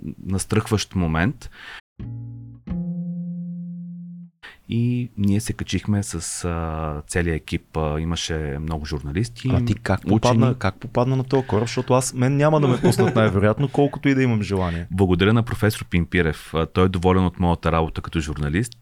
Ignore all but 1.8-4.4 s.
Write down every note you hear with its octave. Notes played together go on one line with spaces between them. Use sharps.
A#1 C#4
E3 F3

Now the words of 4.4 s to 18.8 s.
И ние се качихме с а, целият екип. А, имаше много журналисти. А ти как попадна, как попадна на този кораб? Защото аз мен няма да ме пуснат най-вероятно, колкото и да имам желание. Благодаря на професор Пимпирев. Той е доволен от моята работа като журналист.